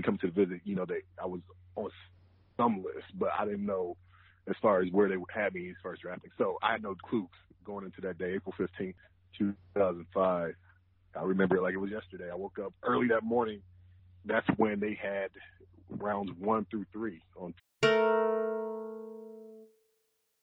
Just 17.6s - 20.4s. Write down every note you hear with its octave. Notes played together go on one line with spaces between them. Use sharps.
A3 A#4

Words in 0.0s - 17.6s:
coming to the visit, you know, they I was on some list, but I didn't know as far as where they had me as far as drafting. So I had no clue going into that day, April fifteenth, two thousand five. I remember it like it was yesterday. I woke up early that morning. That's when they had rounds one through three on